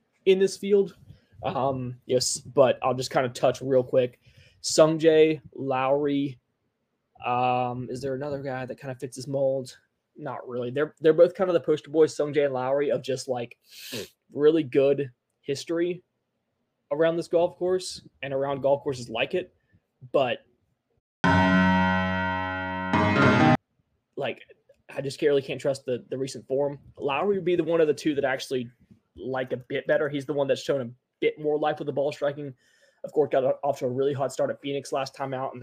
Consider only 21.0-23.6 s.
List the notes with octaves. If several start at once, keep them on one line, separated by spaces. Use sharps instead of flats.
F#2
G#2
C#3
B2
D#3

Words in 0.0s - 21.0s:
in this field. Um, yes, but I'll just kind of touch real quick. Sungjae, Lowry. Um, is there another guy that kind of fits this mold? Not really. They're they're both kind of the poster boys, Sungjae and Lowry, of just like really good history around this golf course and around golf courses like it, but